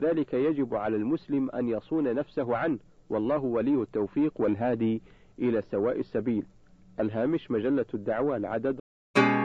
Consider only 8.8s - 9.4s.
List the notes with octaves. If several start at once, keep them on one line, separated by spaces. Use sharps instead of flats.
B2 G#3 C#4 G4